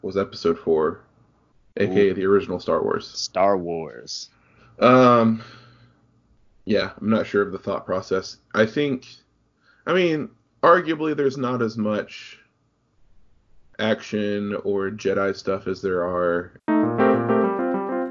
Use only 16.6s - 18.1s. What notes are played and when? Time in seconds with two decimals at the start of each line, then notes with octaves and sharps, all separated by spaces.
16.68 A3 D#4
16.83 A#2
16.98 A3 C4 G4 A#4
17.14 A#2
17.29 A3 C4 G4 A#4
17.44 G3
17.59 C4 F4
17.74 G3
17.89 C4 F4